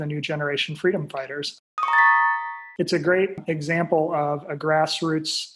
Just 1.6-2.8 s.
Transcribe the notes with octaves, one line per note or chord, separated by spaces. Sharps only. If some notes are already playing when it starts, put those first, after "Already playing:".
D#6
C#6
A#5
A6
B6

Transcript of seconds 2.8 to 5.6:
It's a great example of a grassroots